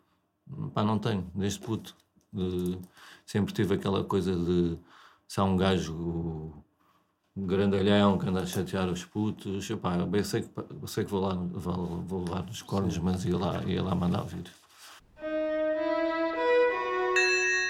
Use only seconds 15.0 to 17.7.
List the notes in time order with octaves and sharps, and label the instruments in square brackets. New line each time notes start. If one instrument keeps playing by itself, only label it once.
[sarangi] D#4
E4
B4
F#4
[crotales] G#6 A#6 E7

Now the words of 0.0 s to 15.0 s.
Pá, não tenho, desde puto. De- sempre tive aquela coisa de se há um gajo grandalhão que anda a chatear os putos, epá, eu sei que, eu sei que vou lá vou, vou levar nos cornos, mas ia lá, ia lá mandar vir.